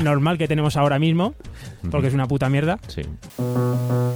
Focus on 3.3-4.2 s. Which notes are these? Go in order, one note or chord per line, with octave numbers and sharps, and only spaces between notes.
B2
B2
B2
B2